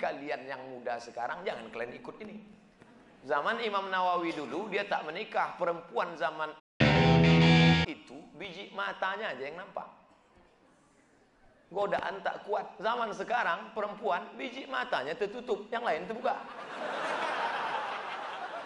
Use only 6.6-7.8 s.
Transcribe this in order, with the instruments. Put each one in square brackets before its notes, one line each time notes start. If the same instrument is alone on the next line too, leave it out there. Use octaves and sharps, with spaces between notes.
[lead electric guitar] D2 [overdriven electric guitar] C3
[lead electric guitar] E2
[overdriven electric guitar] D#3
A#4 G#5